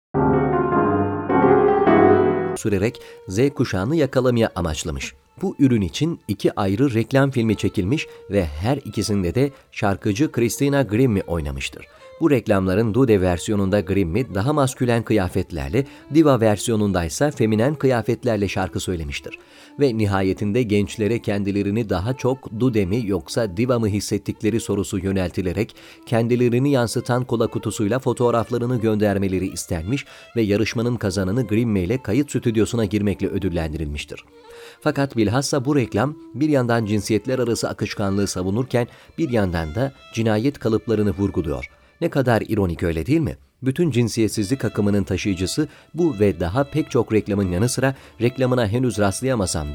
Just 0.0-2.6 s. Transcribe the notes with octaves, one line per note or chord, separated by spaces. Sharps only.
D2 C3 F3 G#3 G4
F#4
F4
G2 D#3 G#3 F4
C#2 C#3 F3 A3 C4 F#4
G4
G#4
G4
G2 E3 G#3 B3 E4 F#4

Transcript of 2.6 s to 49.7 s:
sürerek Z kuşağını yakalamaya amaçlamış. Bu ürün için iki ayrı reklam filmi çekilmiş ve her ikisinde de şarkıcı Christina Grimmie oynamıştır. Bu reklamların Dude versiyonunda Grimmy daha maskülen kıyafetlerle, Diva versiyonunda ise feminen kıyafetlerle şarkı söylemiştir. Ve nihayetinde gençlere kendilerini daha çok Dude mi yoksa Diva mı hissettikleri sorusu yöneltilerek kendilerini yansıtan kola kutusuyla fotoğraflarını göndermeleri istenmiş ve yarışmanın kazananı Grimme ile kayıt stüdyosuna girmekle ödüllendirilmiştir. Fakat bilhassa bu reklam bir yandan cinsiyetler arası akışkanlığı savunurken bir yandan da cinayet kalıplarını vurguluyor. Ne kadar ironik öyle değil mi? Bütün cinsiyetsizlik akımının taşıyıcısı bu ve daha pek çok reklamın yanı sıra reklamına henüz rastlayamasam